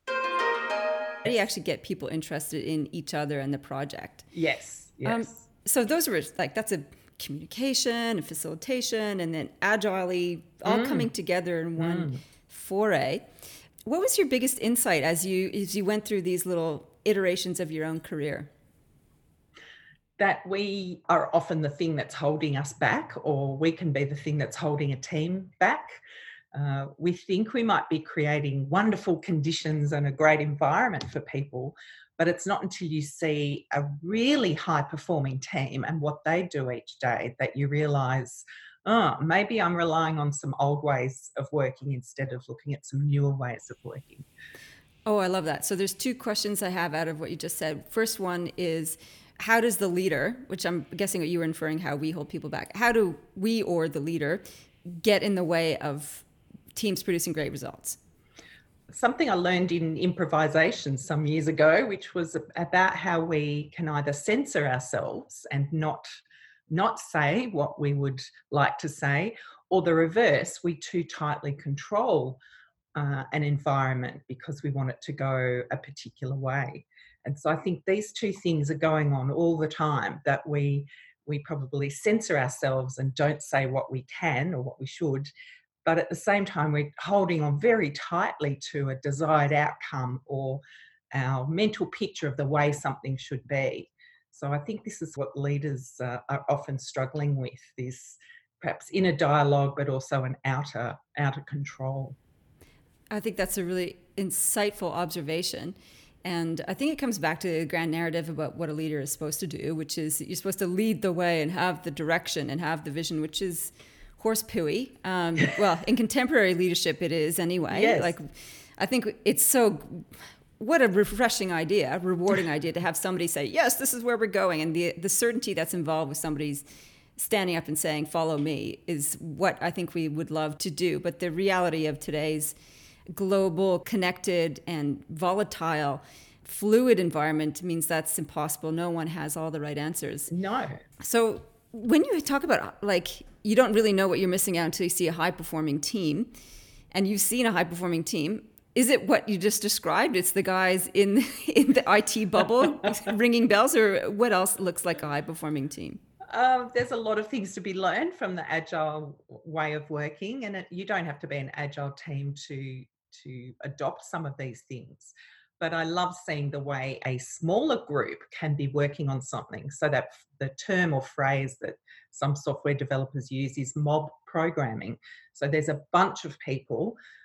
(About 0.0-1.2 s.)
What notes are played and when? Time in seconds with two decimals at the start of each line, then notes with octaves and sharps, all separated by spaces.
0.07 A#3 C5
0.24 F4
0.39 A#3 A#4 D#5
0.54 A#3
0.70 A#3 D#5 G#5